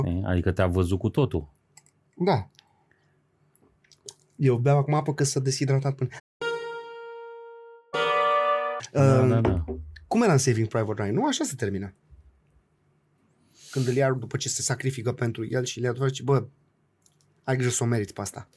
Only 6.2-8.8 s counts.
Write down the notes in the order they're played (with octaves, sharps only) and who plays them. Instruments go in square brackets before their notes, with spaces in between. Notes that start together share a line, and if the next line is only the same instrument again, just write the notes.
[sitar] A#4
[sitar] B3 A#4 [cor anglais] D5